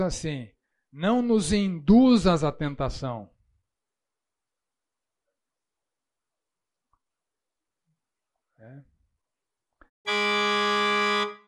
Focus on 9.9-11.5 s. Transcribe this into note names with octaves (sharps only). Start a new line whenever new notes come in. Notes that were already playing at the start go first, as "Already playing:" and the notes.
G#3 B5 D6 G#6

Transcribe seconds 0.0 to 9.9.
assim: não nos induzas à tentação. É.